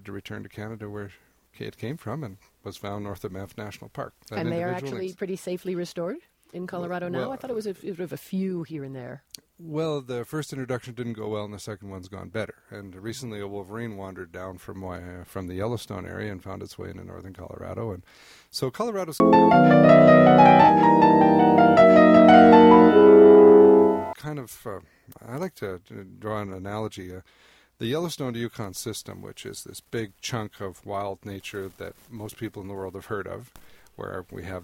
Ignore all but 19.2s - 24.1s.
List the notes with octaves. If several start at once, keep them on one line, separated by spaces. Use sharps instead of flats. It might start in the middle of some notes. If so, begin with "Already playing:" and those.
Already playing: F3 A3 C4 E4 G#4 C#6
A5
D#3 F#3 B3 F5
D5
D#5
E5
D#5
F#5
G#5
G5
A5
E3 G3 A#3 D#4 G#5
A#5
A5
G5
F#5
F5
F#3 A#3 D#4 E5
D#5
E5
F#5
F5
A5
B5
G3 C4 E4 G#4